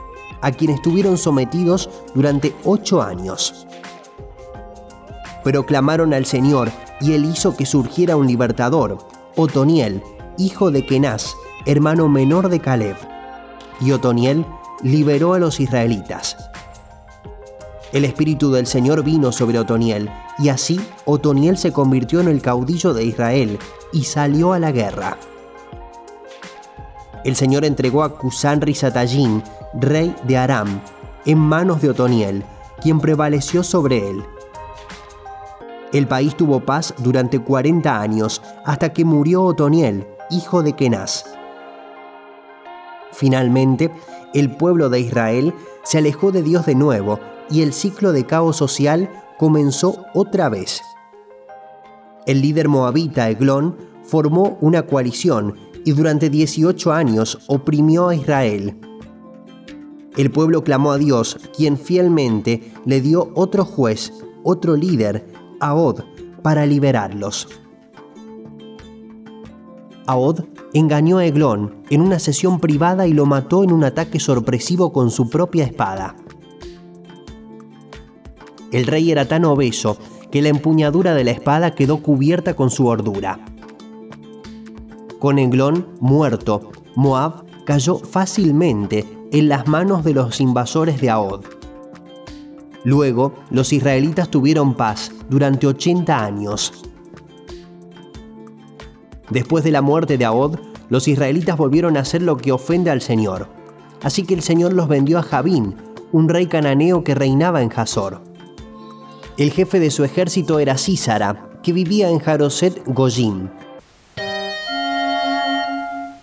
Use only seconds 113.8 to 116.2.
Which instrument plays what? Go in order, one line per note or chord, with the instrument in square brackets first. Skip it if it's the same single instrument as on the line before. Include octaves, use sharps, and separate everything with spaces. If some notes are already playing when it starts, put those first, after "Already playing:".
[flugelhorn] G3 [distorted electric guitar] D#5
[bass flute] C#4 [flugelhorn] F5